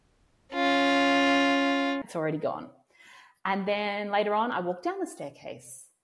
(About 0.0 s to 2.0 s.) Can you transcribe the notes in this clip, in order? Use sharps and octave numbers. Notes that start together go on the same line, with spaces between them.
C#4 F4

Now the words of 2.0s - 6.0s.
It's already gone. And then later on, I walk down the staircase